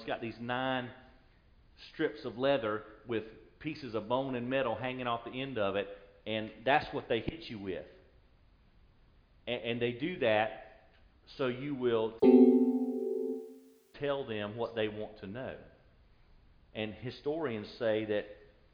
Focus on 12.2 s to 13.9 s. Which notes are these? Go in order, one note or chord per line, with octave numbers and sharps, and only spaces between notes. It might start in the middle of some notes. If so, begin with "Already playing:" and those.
B3 C4 F#4 G4 A4